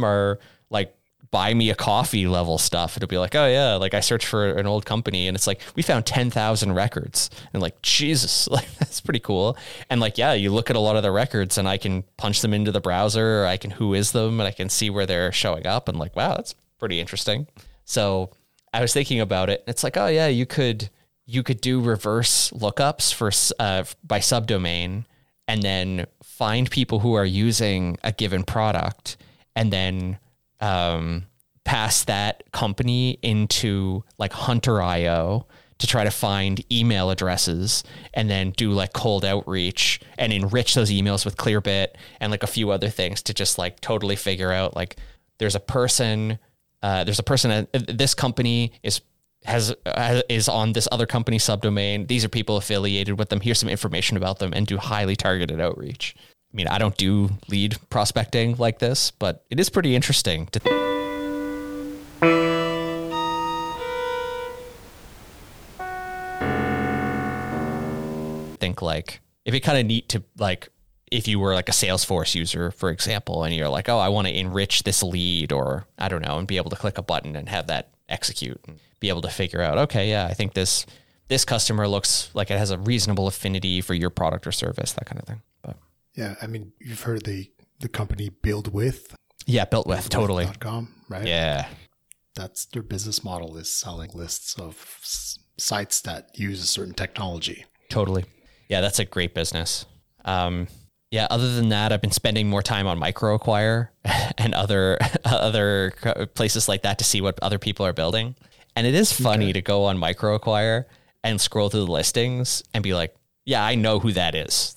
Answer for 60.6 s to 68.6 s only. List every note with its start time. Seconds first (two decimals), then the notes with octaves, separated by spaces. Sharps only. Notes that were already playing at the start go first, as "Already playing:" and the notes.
60.66 D4 B4
62.22 E3 D5 E5
63.10 A#5 D#6
63.76 A#4 B4
65.80 F#4
66.41 F1 C#2
67.52 D#2